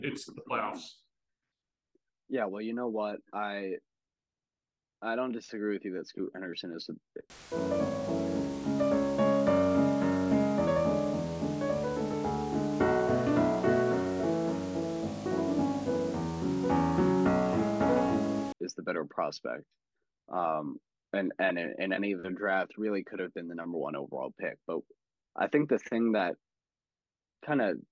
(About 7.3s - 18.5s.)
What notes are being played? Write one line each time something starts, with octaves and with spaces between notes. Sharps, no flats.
F#2 E3 A3 B4
D5
G#1 C#5
F#2 E3 A3
C#2
C#3 G#3
D5
C#2 C#5
C#3 G#3 C#5
F#2 D5
C#3 G#3
F#2
C#3 G#3
E2 D5
C#5
D5
D3 G#3
E2
D3 G#3
C#5
D2 D5
B4
D3 G#3 A4
A4
D2 G#4
D3 G#3
B1 F#4
B2 A3
D4
B1 E4
B2 A3 F#4
F#2
E3 A3
F#2
E3 A3
G#1
F#4
F#2 E3 A3
E4
D4
G#1 C#4
F#2 E3 A3 B3
E2
C#3 F#3
B3
E2 C#4
C#3 F#3
B1
A2 G#3
B1 C#4
B3
C#4
A2 G#3